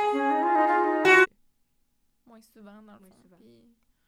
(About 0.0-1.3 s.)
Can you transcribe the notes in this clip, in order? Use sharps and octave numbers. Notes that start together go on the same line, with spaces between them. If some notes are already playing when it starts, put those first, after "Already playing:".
Already playing: G#4
C#4
D#4
F4
D#4
F4
F4
D#4
F4 F#4